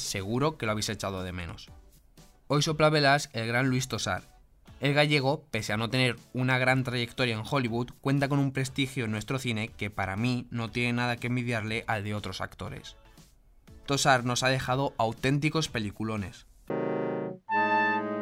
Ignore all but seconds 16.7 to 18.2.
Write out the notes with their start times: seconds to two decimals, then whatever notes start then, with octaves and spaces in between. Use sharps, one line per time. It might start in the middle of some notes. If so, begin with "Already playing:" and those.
Already playing: C3 D#3 F#3 A3
17.50 A2 G#3 D#4 A5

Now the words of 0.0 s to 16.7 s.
seguro que lo habéis echado de menos. Hoy sopla velas el gran Luis Tosar. El gallego, pese a no tener una gran trayectoria en Hollywood, cuenta con un prestigio en nuestro cine que para mí no tiene nada que envidiarle al de otros actores. Tosar nos ha dejado auténticos peliculones.